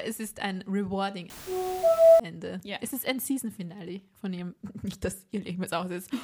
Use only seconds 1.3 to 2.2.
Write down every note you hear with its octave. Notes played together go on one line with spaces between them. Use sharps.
F#4
E5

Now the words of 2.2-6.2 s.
Ende. Ja. Es ist ein Season Finale von ihrem, nicht, dass ihr Leben jetzt aus ist.